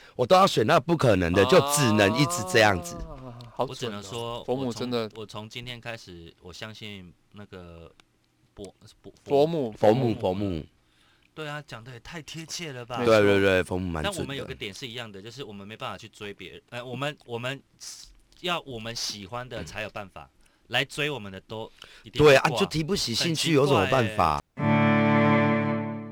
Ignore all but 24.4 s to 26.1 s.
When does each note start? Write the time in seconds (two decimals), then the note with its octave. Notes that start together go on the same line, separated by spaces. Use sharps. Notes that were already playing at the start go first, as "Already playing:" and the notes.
24.60 A2 D3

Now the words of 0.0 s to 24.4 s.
我都要选那不可能的，就只能一直这样子。我只能说，佛母我从真的我从今天开始，我相信那个佛佛佛母佛母佛母，对啊，讲的也太贴切了吧？对对对，佛母蛮准但我们有个。点是一样的，就是我们没办法去追别人，呃，我们我们要我们喜欢的才有办法来追我们的都一定对啊，就提不起兴趣，有什么办法？